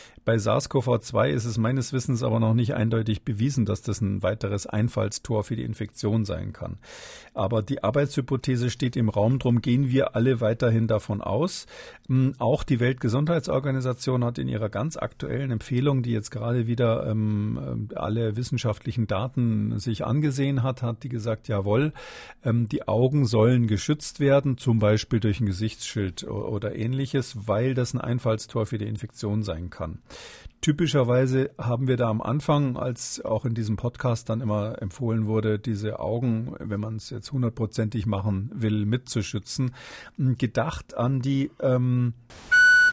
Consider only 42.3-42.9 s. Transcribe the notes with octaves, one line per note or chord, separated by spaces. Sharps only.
F#6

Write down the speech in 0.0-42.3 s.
Bei SARS-CoV-2 ist es meines Wissens aber noch nicht eindeutig bewiesen, dass das ein weiteres Einfallstor für die Infektion sein kann. Aber die Arbeitshypothese steht im Raum, drum gehen wir alle weiterhin davon aus. Hm, auch die Weltgesundheitsorganisation hat in ihrer ganz aktuellen Empfehlung, die jetzt gerade wieder ähm, alle wissenschaftlichen Daten sich angesehen hat, hat die gesagt, jawohl, ähm, die Augen sollen geschützt werden, zum Beispiel Beispiel durch ein Gesichtsschild oder ähnliches, weil das ein Einfallstor für die Infektion sein kann. Typischerweise haben wir da am Anfang, als auch in diesem Podcast dann immer empfohlen wurde, diese Augen, wenn man es jetzt hundertprozentig machen will, mitzuschützen, gedacht an die ähm,